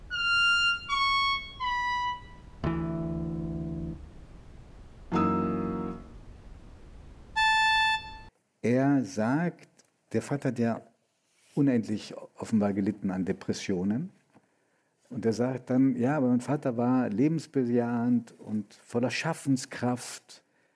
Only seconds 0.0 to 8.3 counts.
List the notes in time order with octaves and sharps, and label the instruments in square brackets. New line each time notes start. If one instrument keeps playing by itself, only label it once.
[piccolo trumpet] F6
C#6
B5
[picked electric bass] D2 E3
[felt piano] F#2 E3 A#3 D#4 D#6 E6
[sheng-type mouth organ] A5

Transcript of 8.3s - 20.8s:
Er sagt, der Vater hat ja unendlich offenbar gelitten an Depressionen. Und er sagt dann, ja, aber mein Vater war lebensbejahend und voller Schaffenskraft.